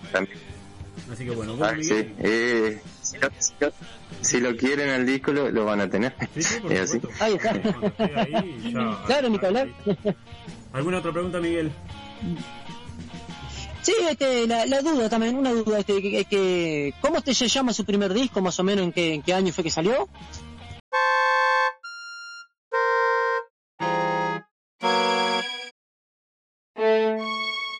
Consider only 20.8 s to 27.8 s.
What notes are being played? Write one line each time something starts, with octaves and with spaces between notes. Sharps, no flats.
C5 A5 C#6
F6
A#4 C5
E3 G3 F4 G#4 C5 G5 A#5
F#3 A#3 B3 G#6 D7
A3
C#6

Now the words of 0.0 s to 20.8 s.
también. Así que bueno, Ah, sí. Eh, si, lo, si lo- si lo quieren al disco, lo, lo van a tener. Sí, sí, por así. Ahí está. Ahí, ya- Claro, ni que hablar. ¿Alguna otra pregunta, Miguel? Sí, este, la, la duda también, una duda, este, que, que- ¿cómo te se llama su primer disco, más o menos, en qué, en qué año fue que salió?